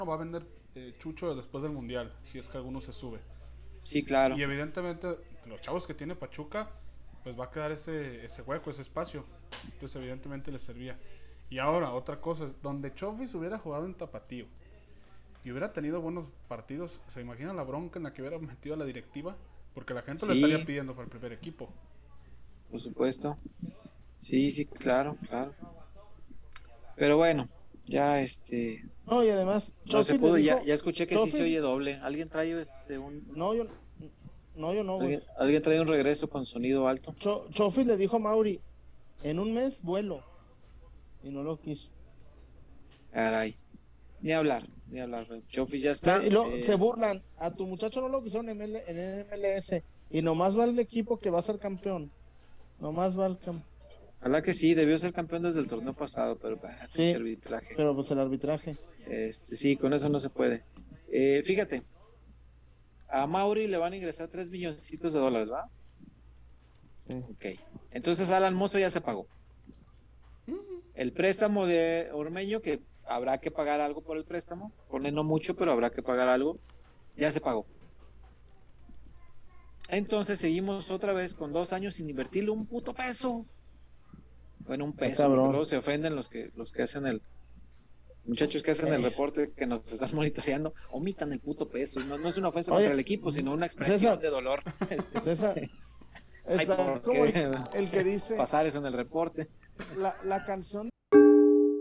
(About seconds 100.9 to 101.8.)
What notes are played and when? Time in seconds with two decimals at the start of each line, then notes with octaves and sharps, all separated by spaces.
101.12 D4 G#4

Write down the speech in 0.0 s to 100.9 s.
va a vender eh, Chucho después del Mundial, si es que alguno se sube. Sí, claro. Y evidentemente, los chavos que tiene Pachuca, pues va a quedar ese, ese hueco, ese espacio. Entonces, evidentemente le servía. Y ahora, otra cosa, donde Chofis hubiera jugado en Tapatío y hubiera tenido buenos partidos, ¿se imagina la bronca en la que hubiera metido a la directiva? Porque la gente lo estaría pidiendo para el primer equipo. Por supuesto. Sí, sí, claro, claro. Pero bueno, ya este. No, y además. No se pudo, ya, ya escuché que sí se oye doble. ¿Alguien trae este un. No, yo no. yo no, ¿Alguien, ¿Alguien, trae un regreso con sonido alto? Chofi le dijo a Mauri: en un mes vuelo. Y no lo quiso. Caray. Ni hablar, ni hablar. Chofi ya está. Y eh, Se burlan. A tu muchacho no lo quisieron en, el MLS. Y nomás va el equipo que va a ser campeón. Nomás va el campeón. Ojalá que sí, debió ser campeón desde el torneo pasado, pero bah, sí, arbitraje. Pero pues el arbitraje. Este, sí, con eso no se puede. Eh, fíjate, a Mauri le van a ingresar 3 milloncitos de dólares, ¿va? Sí. Ok. Entonces Alan Mozo ya se pagó. El préstamo de Ormeño, que habrá que pagar algo por el préstamo, pone no mucho, pero habrá que pagar algo, ya se pagó. Entonces seguimos otra vez con dos años sin invertirle un puto peso. Bueno, un peso. Luego se ofenden los que, los que hacen el. Muchachos que hacen el reporte que nos están monitoreando, omitan el puto peso. No, no es una ofensa contra el equipo, sino una expresión de dolor. Este, César, el, que dice. Pasar eso en el reporte. La, la canción